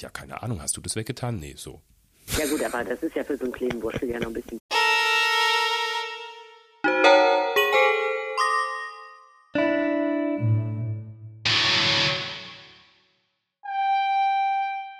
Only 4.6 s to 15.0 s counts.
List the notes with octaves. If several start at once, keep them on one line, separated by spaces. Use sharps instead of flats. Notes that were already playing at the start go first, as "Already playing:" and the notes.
A4 A#4
D#4 F#4 C5
A#4 C#5 F#5 G5 A5 A#5
G#4 D#7 F#7
A4 C5 G#5
C6 D6 D#6 A#6
D4 E4
A2
A2 F#3
G5